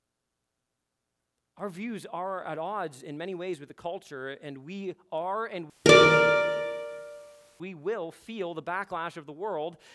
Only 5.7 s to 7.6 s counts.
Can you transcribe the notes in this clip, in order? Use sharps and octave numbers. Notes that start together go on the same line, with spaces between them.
A#4 D5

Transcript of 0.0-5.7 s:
Our views are at odds in many ways with the culture, and we are and